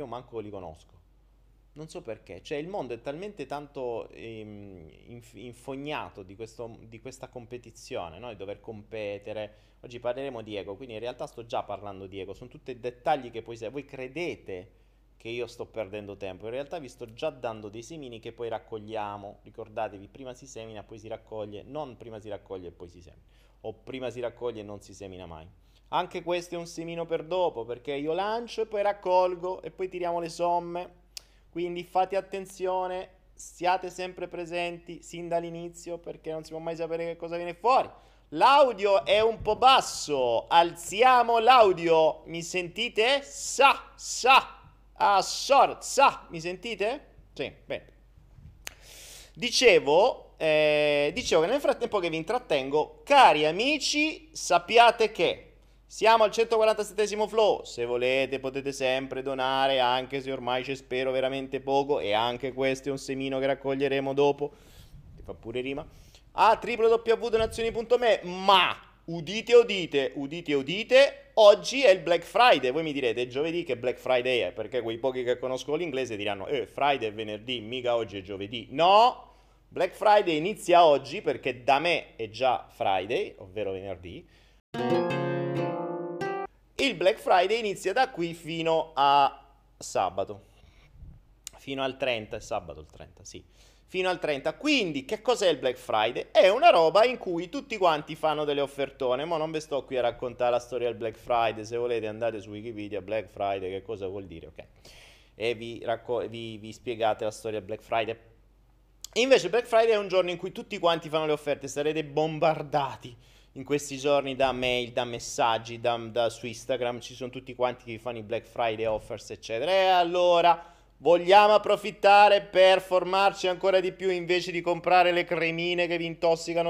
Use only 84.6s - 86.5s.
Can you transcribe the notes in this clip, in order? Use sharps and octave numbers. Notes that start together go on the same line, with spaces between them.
B2 A#3
F3 G#5
C#3 C5
E3 F3 D4
F#3 G4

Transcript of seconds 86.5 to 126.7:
il Black Friday inizia da qui fino a sabato. Fino al 30, è sabato il 30, sì. Fino al 30. Quindi, che cos'è il Black Friday? È una roba in cui tutti quanti fanno delle offertone. Ma non vi sto qui a raccontare la storia del Black Friday. Se volete andate su Wikipedia, Black Friday, che cosa vuol dire, ok? E vi, racco- vi, vi spiegate la storia del Black Friday. Invece Black Friday è un giorno in cui tutti quanti fanno le offerte, sarete bombardati in questi giorni da mail, da messaggi, da, da, su Instagram, ci sono tutti quanti che fanno i Black Friday offers, eccetera. E allora vogliamo approfittare per formarci ancora di più invece di comprare le cremine che vi intossicano